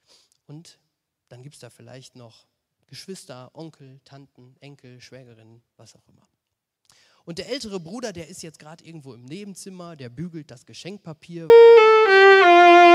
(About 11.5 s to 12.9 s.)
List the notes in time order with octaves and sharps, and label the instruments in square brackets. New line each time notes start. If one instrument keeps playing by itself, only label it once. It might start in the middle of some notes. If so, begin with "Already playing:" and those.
Already playing: [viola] A#4
A4
G4
F4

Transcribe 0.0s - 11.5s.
Und dann gibt es da vielleicht noch Geschwister, Onkel, Tanten, Enkel, Schwägerinnen, was auch immer. Und der ältere Bruder, der ist jetzt gerade irgendwo im Nebenzimmer, der bügelt das Geschenkpapier,